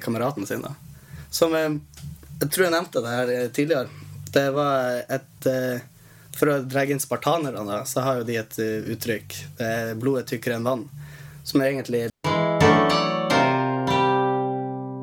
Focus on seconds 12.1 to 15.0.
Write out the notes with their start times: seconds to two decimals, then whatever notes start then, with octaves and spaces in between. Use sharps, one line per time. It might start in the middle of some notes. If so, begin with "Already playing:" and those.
12.24 E3 G#3
12.60 E3 F#3 A3 C#4 D4 A4
12.89 C#5 D5 F#5
13.30 C3 F4 A#4 C5
13.87 G3 G4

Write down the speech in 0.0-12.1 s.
kameraten sin. da. Som jeg, Jeg tror jeg nevnte det her eh, tidligere. Det var et eh, For å dra inn spartanerne, så har jo de et eh, uttrykk. Det 'blodet tykkere enn vann', som egentlig er